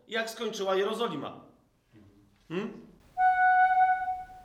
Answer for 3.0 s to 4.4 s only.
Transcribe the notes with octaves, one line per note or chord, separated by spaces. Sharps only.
F#5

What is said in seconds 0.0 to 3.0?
Jak skończyła Jerozolima? Hmm?